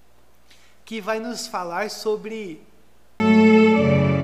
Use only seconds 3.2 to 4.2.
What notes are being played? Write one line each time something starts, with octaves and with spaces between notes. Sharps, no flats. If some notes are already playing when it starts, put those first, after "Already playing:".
Already playing: G#2 F#3 A3 A4
F#2 C#3 E3 D5